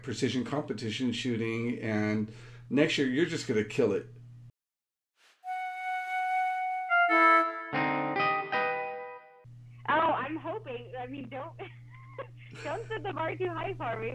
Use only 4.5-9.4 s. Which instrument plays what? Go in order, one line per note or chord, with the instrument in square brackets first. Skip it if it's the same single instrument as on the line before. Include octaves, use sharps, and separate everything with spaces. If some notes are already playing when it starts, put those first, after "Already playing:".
[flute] F#5
[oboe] F5
[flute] E4 [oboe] A4
[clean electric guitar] D3 C4 C#4 D#4
G4 D#5
B4 D#5 G5